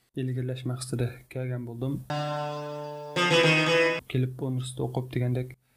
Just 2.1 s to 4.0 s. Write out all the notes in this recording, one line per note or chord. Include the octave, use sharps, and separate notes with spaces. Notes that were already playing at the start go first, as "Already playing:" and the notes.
Already playing: D3
F3
E3
D#3
E3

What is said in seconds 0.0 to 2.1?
ilgirlash maqsadida kelgan bo'ldim.